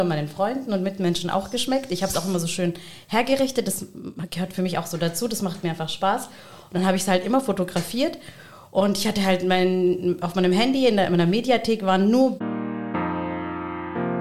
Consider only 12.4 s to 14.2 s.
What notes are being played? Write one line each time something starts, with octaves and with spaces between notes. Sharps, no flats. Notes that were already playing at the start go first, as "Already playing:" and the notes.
Already playing: A#2 G3 A#3 D#4
F2 F3 D#4
C3 F3 A#3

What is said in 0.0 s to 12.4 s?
meinen Freunden und Mitmenschen auch geschmeckt. Ich habe es auch immer so schön hergerichtet. Das gehört für mich auch so dazu. Das macht mir einfach Spaß. Und dann habe ich es halt immer fotografiert. Und ich hatte halt mein, auf meinem Handy in, der, in meiner Mediathek waren nur